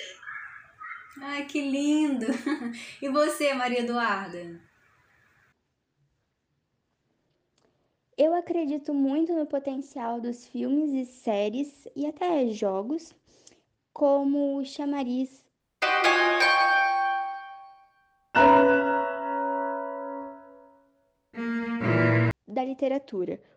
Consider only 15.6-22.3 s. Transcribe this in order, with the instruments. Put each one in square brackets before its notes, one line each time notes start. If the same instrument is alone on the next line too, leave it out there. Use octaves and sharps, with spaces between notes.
[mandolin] F#4 G4 D#5 C6
F4 C#5 D#5 G#5
G5 C#6
[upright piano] C#4 B4 E5 A#5 F#6 E7
[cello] A#3
A#2 E3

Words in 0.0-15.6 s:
dele. Ai, que lindo! E você, Maria Eduarda? Eu acredito muito no potencial dos filmes e séries e até jogos como chamariz